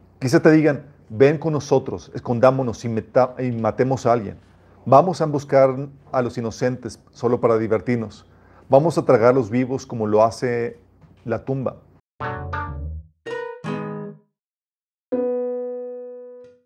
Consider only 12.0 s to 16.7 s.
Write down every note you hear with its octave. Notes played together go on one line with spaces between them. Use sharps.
G2 B2 D3 F#3
F1 C#3
A#3 D4 D5
D2 C#3
D#2
A#4 B4
D#3 G#3 B3
B3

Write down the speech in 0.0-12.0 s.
Quizá te digan, ven con nosotros, escondámonos y, y matemos a alguien. Vamos a buscar a los inocentes solo para divertirnos. Vamos a tragarlos vivos como lo hace la tumba.